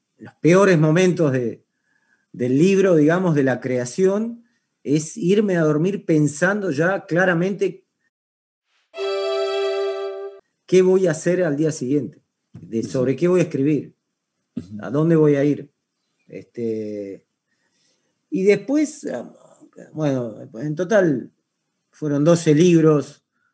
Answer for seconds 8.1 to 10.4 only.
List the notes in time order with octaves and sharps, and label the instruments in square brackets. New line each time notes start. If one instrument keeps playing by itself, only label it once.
[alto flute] G4 [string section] D5 E5